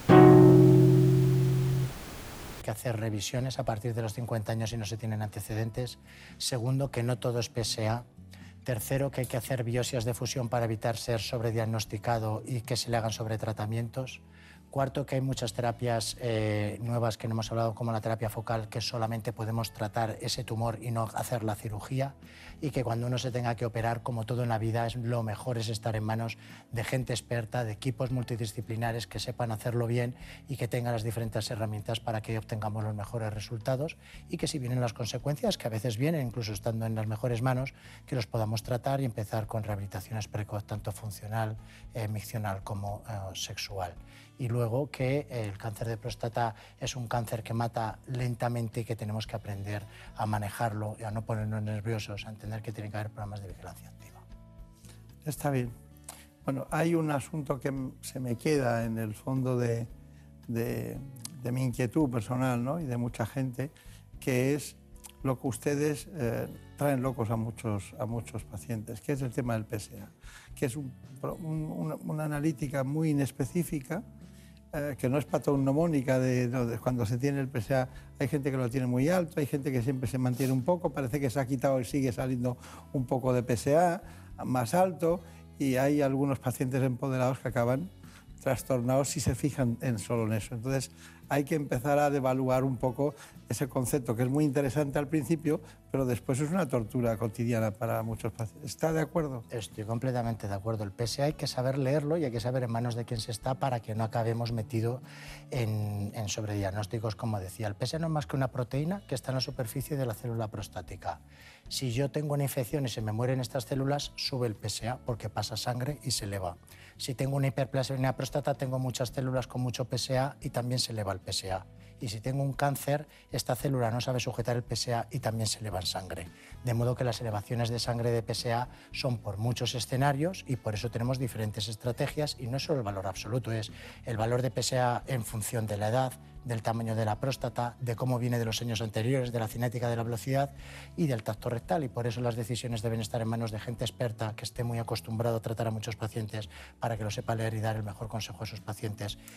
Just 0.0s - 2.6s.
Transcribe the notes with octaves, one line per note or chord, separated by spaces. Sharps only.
C3 F3 F#3 D#4 F#4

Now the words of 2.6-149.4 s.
que hacer revisiones a partir de los 50 años si no se tienen antecedentes. Segundo, que no todo es PSA. Tercero, que hay que hacer biopsias de fusión para evitar ser sobrediagnosticado y que se le hagan sobretratamientos. Cuarto, que hay muchas terapias eh, nuevas que no hemos hablado, como la terapia focal, que solamente podemos tratar ese tumor y no hacer la cirugía. Y que cuando uno se tenga que operar, como todo en la vida, es, lo mejor es estar en manos de gente experta, de equipos multidisciplinares que sepan hacerlo bien y que tengan las diferentes herramientas para que obtengamos los mejores resultados. Y que si vienen las consecuencias, que a veces vienen, incluso estando en las mejores manos, que los podamos tratar y empezar con rehabilitaciones precoz, tanto funcional, eh, miccional como eh, sexual y luego que el cáncer de próstata es un cáncer que mata lentamente y que tenemos que aprender a manejarlo y a no ponernos nerviosos, a entender que tiene que haber programas de vigilancia activa. Está bien. Bueno, hay un asunto que se me queda en el fondo de, de, mi inquietud personal ¿no? y de mucha gente, que es lo que ustedes eh, traen locos a muchos, a muchos pacientes, que es el tema del PSA, que es una analítica muy inespecífica, eh, que no es patognomónica de, de, cuando se tiene el PSA. Hay gente que lo tiene muy alto, hay gente que siempre se mantiene un poco, parece que se ha quitado y sigue saliendo un poco de PSA más alto y hay algunos pacientes empoderados que acaban trastornados si se fijan en solo en eso. Entonces hay que empezar a devaluar un poco ese concepto que es muy interesante al principio, pero después es una tortura cotidiana para muchos pacientes. ¿Está de acuerdo? Estoy completamente de acuerdo. El PSA hay que saber leerlo y hay que saber en manos de quién se está para que no acabemos metido en, en sobrediagnósticos, como decía. El PSA no es más que una proteína que está en la superficie de la célula prostática. Si yo tengo una infección y se me mueren estas células, sube el PSA porque pasa sangre y se eleva. Si tengo una hiperplasia en la próstata, tengo muchas células con mucho PSA y también se eleva el PSA. Y si tengo un cáncer, esta célula no sabe sujetar el PSA y también se eleva en sangre. De modo que las elevaciones de sangre de PSA son por muchos escenarios y por eso tenemos diferentes estrategias y no solo el valor absoluto, es el valor de PSA en función de la edad, del tamaño de la próstata, de cómo viene de los años anteriores, de la cinética de la velocidad y del tacto rectal. Y por eso las decisiones deben estar en manos de gente experta que esté muy acostumbrado a tratar a muchos pacientes para que lo sepa leer y dar el mejor consejo a sus pacientes